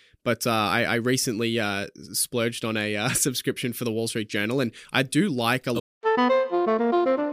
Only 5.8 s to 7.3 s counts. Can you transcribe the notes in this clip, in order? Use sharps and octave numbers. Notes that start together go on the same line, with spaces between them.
A4
B3
C5
F4
A3
A#3
F4
C4
D4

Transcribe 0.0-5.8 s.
but uh, I, I, recently uh, splurged on a uh, subscription for the Wall Street Journal, and I do like a Ooh.